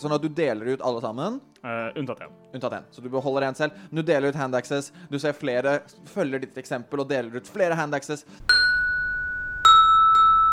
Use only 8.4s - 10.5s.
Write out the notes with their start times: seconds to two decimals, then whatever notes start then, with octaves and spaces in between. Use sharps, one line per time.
8.49 F#6
9.65 E6
10.15 E6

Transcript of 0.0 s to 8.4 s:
Sånn at du deler ut alle sammen. Uh, unntatt én. Unntatt én. Så du beholder én selv. Du deler ut handaxes. Du ser flere følger ditt eksempel og deler ut flere handaxes.